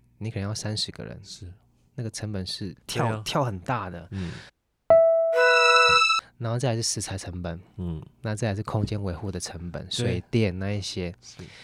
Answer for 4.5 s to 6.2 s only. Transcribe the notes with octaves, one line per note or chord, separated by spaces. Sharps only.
E5
B4 E6